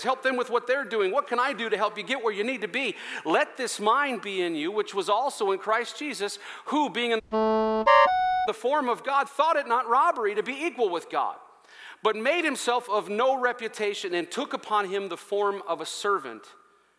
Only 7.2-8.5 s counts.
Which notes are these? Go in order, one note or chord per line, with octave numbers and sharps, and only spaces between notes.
A3
C#5 D5 A#5 C6
F#5